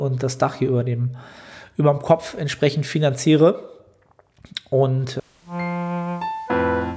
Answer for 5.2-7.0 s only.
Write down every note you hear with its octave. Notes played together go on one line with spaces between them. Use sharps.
F3
C7
A5
F2 A2 B4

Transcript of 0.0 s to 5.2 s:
und das Dach hier über dem, über dem Kopf entsprechend finanziere. Und